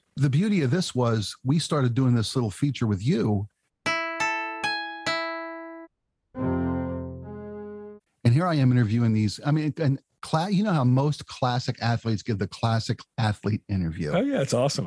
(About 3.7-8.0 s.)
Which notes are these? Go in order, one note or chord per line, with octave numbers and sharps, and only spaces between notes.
E4
A4
G#5
E4
F2 C3 C4
G#3